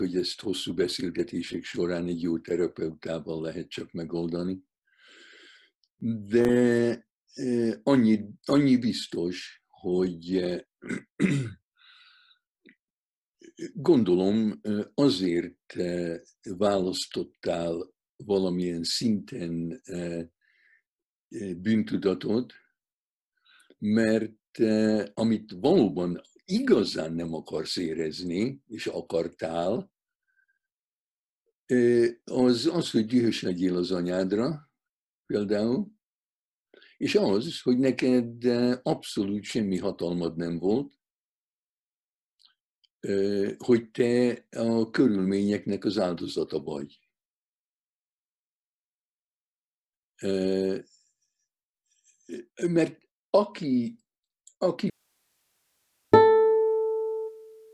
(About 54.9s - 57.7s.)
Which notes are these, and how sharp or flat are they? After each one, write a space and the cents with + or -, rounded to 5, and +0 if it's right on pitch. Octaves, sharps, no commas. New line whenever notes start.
A4 +5